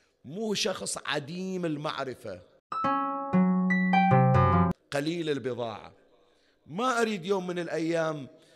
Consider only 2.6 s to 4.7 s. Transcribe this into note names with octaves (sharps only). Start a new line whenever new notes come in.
E6
C#4
F#3
B6
G5
C3
F#2
F3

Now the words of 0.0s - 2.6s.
مو شخص عديم المعرفة